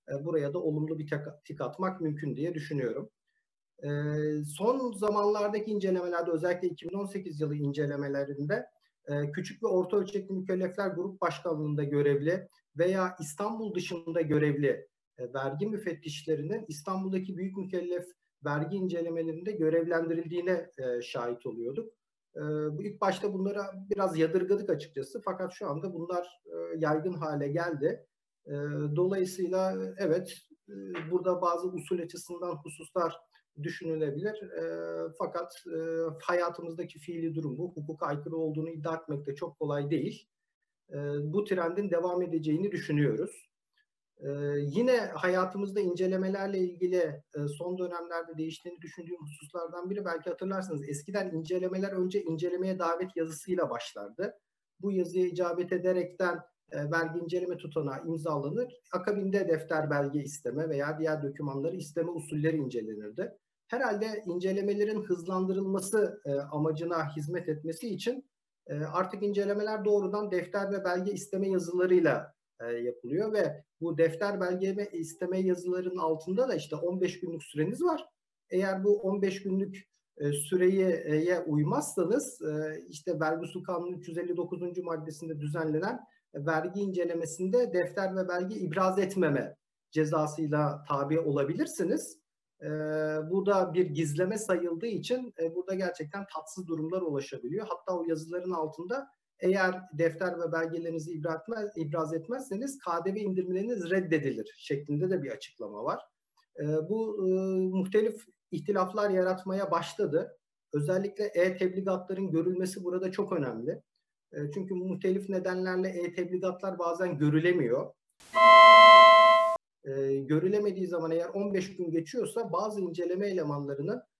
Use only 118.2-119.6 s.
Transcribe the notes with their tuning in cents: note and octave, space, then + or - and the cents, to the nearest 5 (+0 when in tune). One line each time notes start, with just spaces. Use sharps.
E5 +0 C6 +0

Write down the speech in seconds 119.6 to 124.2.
e, görülemediği zaman eğer 15 gün geçiyorsa bazı inceleme elemanlarının